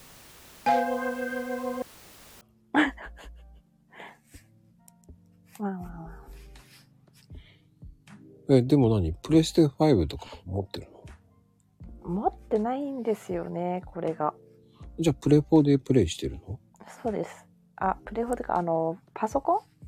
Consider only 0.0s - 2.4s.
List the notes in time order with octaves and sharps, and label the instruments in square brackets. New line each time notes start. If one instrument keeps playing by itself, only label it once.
[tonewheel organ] B3 C5 [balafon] F5 G#5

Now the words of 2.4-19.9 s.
まあまあまあ。え、でも何？プレステ5とか持ってるの？持ってないんですよね、これが。じゃあプレ4でプレイしてるの？そうです。あ、プレフォとか、あの、パソコ。